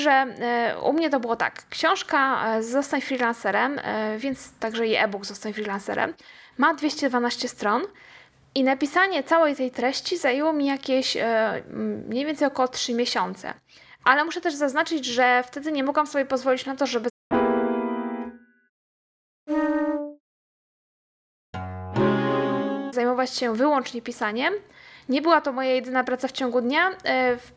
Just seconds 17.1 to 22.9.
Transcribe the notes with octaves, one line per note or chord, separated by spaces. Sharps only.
A#3 B3 E4 G4 G#4 B4
D4 D#4
F#2
C3 G#3 C#4 E4 F#4 C#5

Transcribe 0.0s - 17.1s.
że e, u mnie to było tak. Książka Zostań freelancerem, więc także i e-book Zostań freelancerem, ma 212 stron. I napisanie całej tej treści zajęło mi jakieś e, mniej więcej około 3 miesiące. Ale muszę też zaznaczyć, że wtedy nie mogłam sobie pozwolić na to, żeby